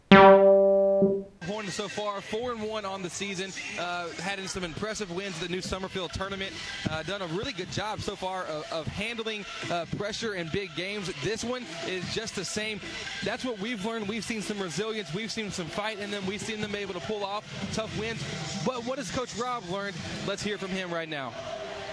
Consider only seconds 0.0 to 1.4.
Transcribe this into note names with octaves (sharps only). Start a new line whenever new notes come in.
G3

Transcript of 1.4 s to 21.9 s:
Hornets so far four and one on the season, uh, had some impressive wins at the new Summerfield tournament, uh, done a really good job so far of, of handling pressure and big games. This one is just the same. That's what we've learned. We've seen some resilience. We've seen some fight in them. We've seen them able to pull off tough wins. But what has Coach Rob learned? Let's hear from him right now.